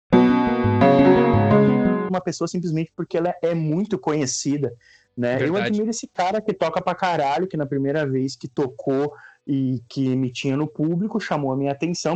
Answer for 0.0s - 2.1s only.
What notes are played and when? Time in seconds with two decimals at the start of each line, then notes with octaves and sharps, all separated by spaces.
0.12 B2 F#3
0.30 C#4
0.47 A#3
0.64 G#2
0.81 C#3 F#3
0.99 C#4
1.05 F#3
1.16 A#3
1.33 G#2
1.51 C#3 G#3
1.68 B3
1.85 F#3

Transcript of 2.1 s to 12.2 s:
uma pessoa simplesmente porque ela é muito conhecida né? Eu admiro esse cara que toca pra caralho, que na primeira vez que tocou e que me tinha no público chamou a minha atenção,